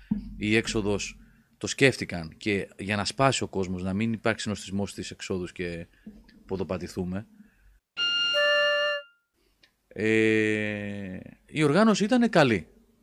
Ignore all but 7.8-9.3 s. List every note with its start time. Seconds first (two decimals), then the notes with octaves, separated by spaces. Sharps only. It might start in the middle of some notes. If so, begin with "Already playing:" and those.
7.98 F6
8.34 D5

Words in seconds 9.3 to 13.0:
Ε, η οργάνωση ήταν καλή.